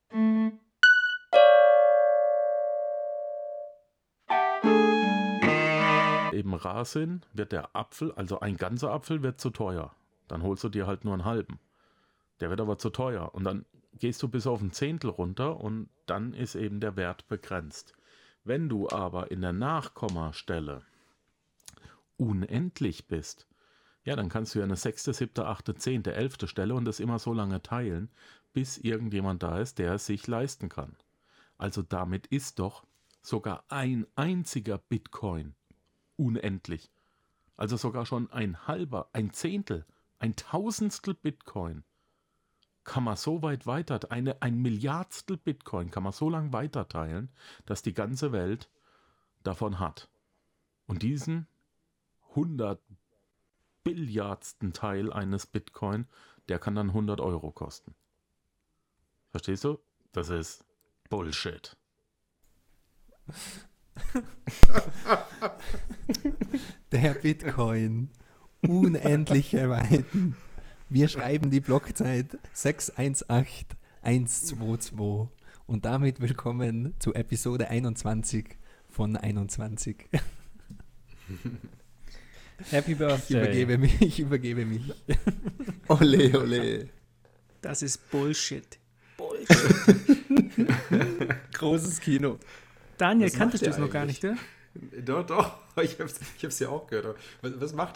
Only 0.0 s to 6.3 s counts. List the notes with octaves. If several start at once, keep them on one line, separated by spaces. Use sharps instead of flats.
A3
F#6
C#5 D5 F5
G4 E5 F#5 G5 A5
A3 D4 G#4 A4 G#5
G3
D#3 F4
G#3 D5 B5